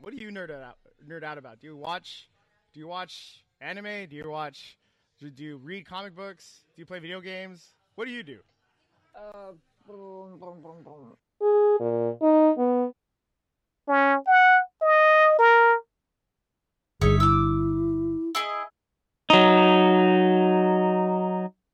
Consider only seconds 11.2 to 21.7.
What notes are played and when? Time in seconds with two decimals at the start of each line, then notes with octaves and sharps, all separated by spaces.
11.42 G#4
11.80 A#2
12.22 D#4
12.58 B3
13.88 C#4
14.27 F#5
14.82 D#5
15.39 A#4
17.01 G1 G2 D#4 G#4 C#5 E5
17.20 E4 D6 E6
18.35 E4 G#4 D#5
19.30 F#3 D#4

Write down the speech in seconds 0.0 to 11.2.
What do you nerd out nerd out about? Do you watch do you watch anime? Do you watch do you read comic books? Do you play video games? What do you do? Uh, boom, boom, boom, boom.